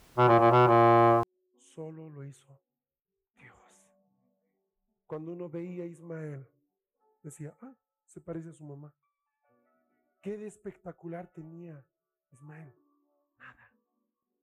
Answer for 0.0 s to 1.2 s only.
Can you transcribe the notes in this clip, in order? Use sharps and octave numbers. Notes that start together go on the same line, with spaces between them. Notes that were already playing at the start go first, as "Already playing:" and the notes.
B2
A#2
A#2
B2
A#2